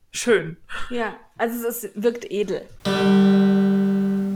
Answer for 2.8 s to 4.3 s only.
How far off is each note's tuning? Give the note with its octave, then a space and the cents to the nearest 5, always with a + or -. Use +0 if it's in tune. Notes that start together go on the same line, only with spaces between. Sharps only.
D3 +40 G3 +0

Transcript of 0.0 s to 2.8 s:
schön. Ja, also es wirkt edel.